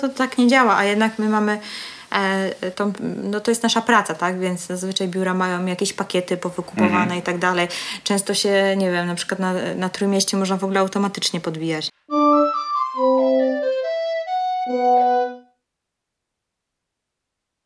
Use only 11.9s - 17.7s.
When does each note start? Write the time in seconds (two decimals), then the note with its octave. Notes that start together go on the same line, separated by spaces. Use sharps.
12.11 D4 D6
12.33 E6
12.54 D6
12.75 C6
12.97 C4 B5
13.18 E5
13.40 D5
13.61 C5
13.83 E5
14.26 F#5
14.68 B3 F#5
14.97 B4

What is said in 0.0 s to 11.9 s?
to tak nie działa, a jednak my mamy E, to, no to jest nasza praca, tak? Więc zazwyczaj biura mają jakieś pakiety powykupowane mhm. i tak dalej. Często się, nie wiem, na przykład na, na Trójmieście można w ogóle automatycznie podbijać,